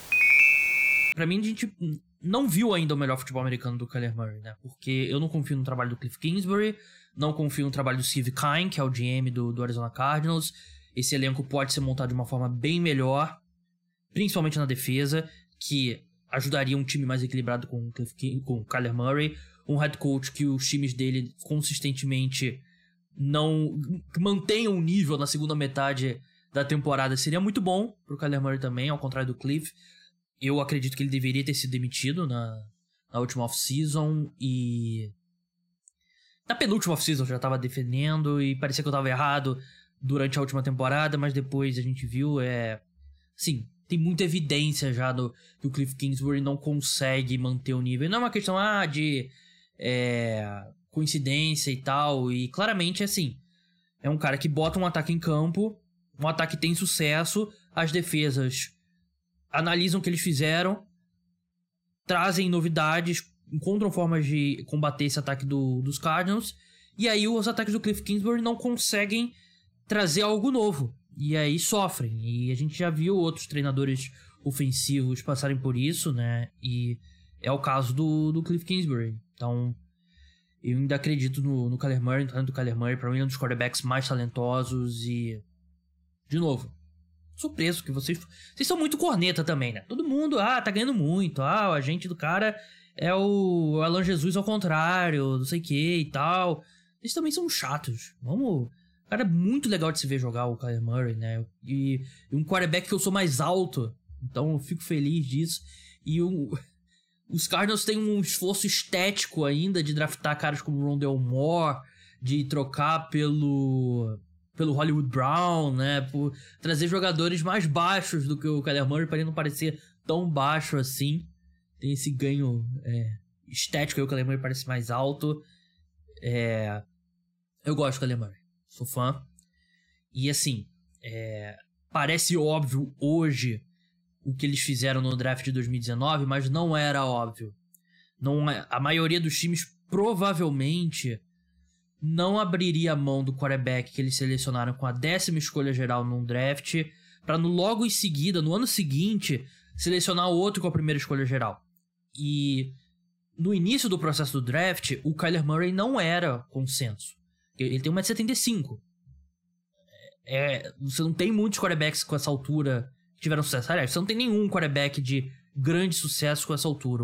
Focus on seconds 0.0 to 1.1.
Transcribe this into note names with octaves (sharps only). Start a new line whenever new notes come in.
D#7
C#7
D7
E7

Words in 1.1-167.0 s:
para mim, a gente não viu ainda o melhor futebol americano do Kyler Murray, né? Porque eu não confio no trabalho do Cliff Kingsbury. Não confio no trabalho do Steve Kine, que é o GM do, do Arizona Cardinals. Esse elenco pode ser montado de uma forma bem melhor. Principalmente na defesa. Que ajudaria um time mais equilibrado com, com o Kyler Murray. Um head coach que os times dele consistentemente não mantenham o nível na segunda metade da temporada seria muito bom pro Kyler Murray também, ao contrário do Cliff. Eu acredito que ele deveria ter sido demitido na, na última off-season e. Na penúltima off-season já tava defendendo e parecia que eu tava errado durante a última temporada, mas depois a gente viu, é. Sim, tem muita evidência já do que o Cliff Kingsbury não consegue manter o nível. Não é uma questão ah, de. É, coincidência e tal. E claramente, assim, é um cara que bota um ataque em campo, um ataque tem sucesso, as defesas analisam o que eles fizeram, trazem novidades, encontram formas de combater esse ataque do, dos Cardinals, e aí os ataques do Cliff Kingsbury não conseguem trazer algo novo. E aí sofrem. E a gente já viu outros treinadores ofensivos passarem por isso, né? E é o caso do, do Cliff Kingsbury. Então, eu ainda acredito no, no Kyler Murray, no talento do Kyler Murray. Pra mim, é um dos quarterbacks mais talentosos e... De novo, surpreso que vocês... Vocês são muito corneta também, né? Todo mundo, ah, tá ganhando muito. Ah, o agente do cara é o Alan Jesus ao contrário, não sei o que e tal. Eles também são chatos. Vamos... O cara é muito legal de se ver jogar o Kyler Murray, né? E, e um quarterback que eu sou mais alto. Então eu fico feliz disso. E um... Os Cardinals têm um esforço estético ainda de draftar caras como Rondell Moore, de trocar pelo pelo Hollywood Brown, né? Por trazer jogadores mais baixos do que o Kyler Murray para ele não parecer tão baixo assim. Tem esse ganho é, estético aí, o Kyler Murray parece mais alto. É... Eu gosto do Kyler Murray, sou fã. E assim, é... parece óbvio hoje o que eles fizeram no draft de 2019, mas não era óbvio. Não, é, a maioria dos times provavelmente não abriria a mão do quarterback que eles selecionaram com a décima escolha geral num draft, para logo em seguida, no ano seguinte, selecionar outro com a primeira escolha geral. E no início do processo do draft, o Kyler Murray não era consenso. Ele tem 1,75m. É, você não tem muitos quarterbacks com essa altura tiveram sucesso. Aliás, você não tem nenhum quarterback de grande sucesso com essa altura.